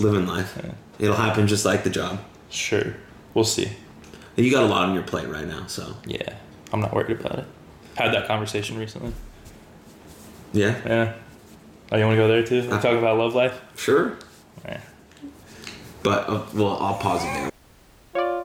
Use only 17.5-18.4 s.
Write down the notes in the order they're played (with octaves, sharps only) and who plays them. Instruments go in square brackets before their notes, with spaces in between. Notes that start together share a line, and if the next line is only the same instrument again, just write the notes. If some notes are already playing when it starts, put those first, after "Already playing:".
[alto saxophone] F4 [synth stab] C#5 D5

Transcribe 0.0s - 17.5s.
Living life. It'll happen just like the job. Sure. We'll see. You got a lot on your plate right now, so Yeah. I'm not worried about it. Had that conversation recently. yeah. Yeah. Oh, you want to go there too? Uh, Talk about love life? Sure. Yeah. But uh, well, I'll pause it there.